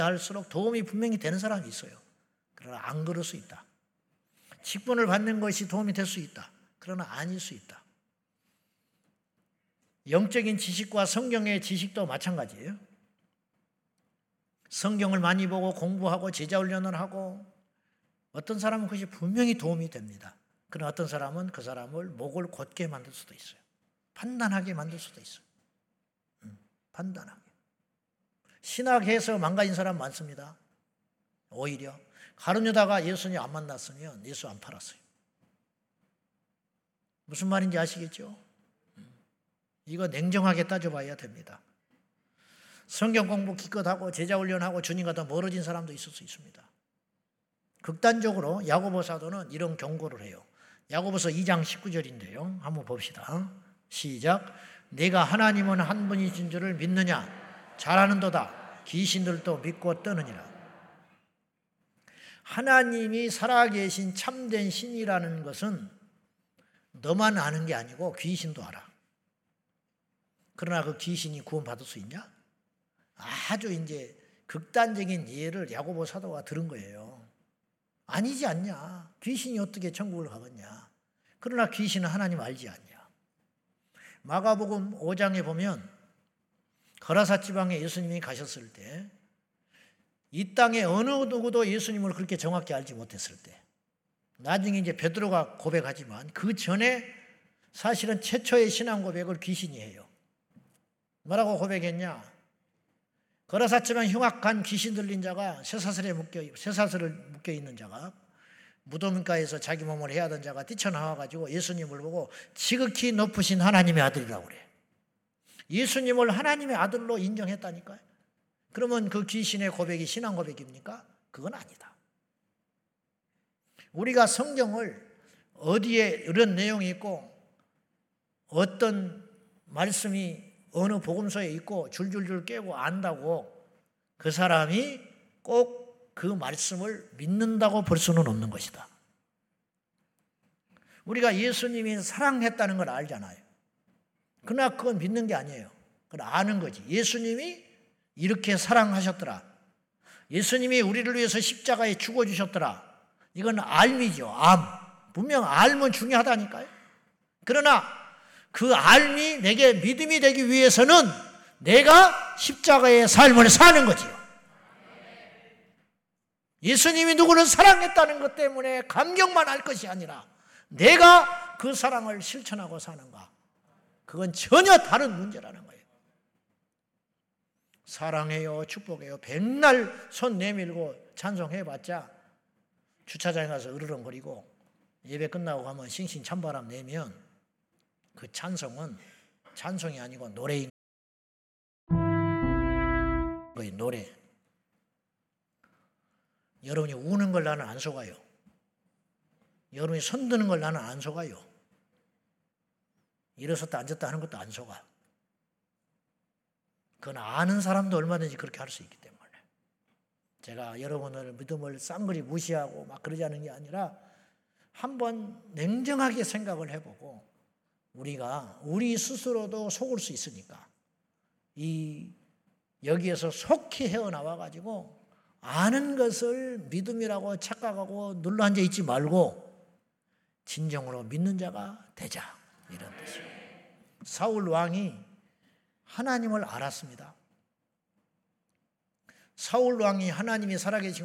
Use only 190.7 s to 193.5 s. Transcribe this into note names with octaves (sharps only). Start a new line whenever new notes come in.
G#2 D3 E3 E4
G1 C2 C4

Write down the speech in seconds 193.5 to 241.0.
거예요, 노래. 여러분이 우는 걸 나는 안 속아요. 여러분이 손드는 걸 나는 안 속아요. 일어섰다 앉았다 하는 것도 안 속아. 그건 아는 사람도 얼마든지 그렇게 할수 있기 때문에. 제가 여러분을 믿음을 쌍그리 무시하고 막 그러자는 게 아니라 한번 냉정하게 생각을 해보고 우리가 우리 스스로도 속을 수 있으니까 이 여기에서 속히 헤어나와 가지고 아는 것을 믿음이라고 착각하고 눌러 앉아 있지 말고 진정으로 믿는 자가 되자 이런 뜻이에요. 사울 왕이 하나님을 알았습니다. 사울 왕이 하나님이 살아계신